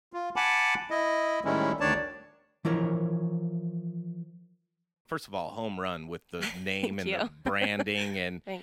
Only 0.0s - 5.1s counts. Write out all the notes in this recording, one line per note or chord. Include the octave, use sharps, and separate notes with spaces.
F4
F#5 G#5 A5 B5 D6
E4 D#5
A2 D#3 G3 G#3 C#4 E4
D2 D#3 D4 C#5 D5 A5
E3 F3 E4 A#4 C#5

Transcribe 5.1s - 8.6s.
First of all, home run with the name and you. the branding. And